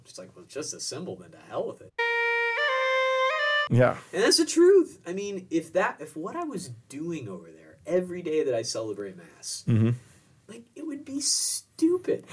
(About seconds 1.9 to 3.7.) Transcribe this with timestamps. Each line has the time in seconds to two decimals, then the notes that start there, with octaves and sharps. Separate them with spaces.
1.99 A#4
2.57 D5
2.69 C5
3.30 D#5
3.39 D5